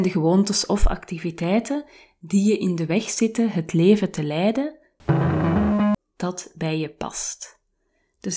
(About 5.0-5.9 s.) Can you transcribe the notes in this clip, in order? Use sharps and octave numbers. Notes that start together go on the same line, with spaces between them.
C#3 E3
F#2 E3
D#3
F#2 E3
D#2 G#3
G#3